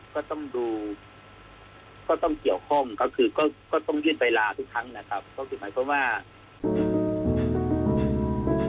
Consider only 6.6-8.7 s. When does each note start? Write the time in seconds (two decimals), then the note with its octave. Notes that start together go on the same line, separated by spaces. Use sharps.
6.64 A2 F#3 A3 D#4
6.78 D#4
6.94 D#4
7.25 E2 B2 A3
7.55 F#4
7.71 D#4
7.86 C#2 B2 A3
8.47 C#3 F#3 A3 E4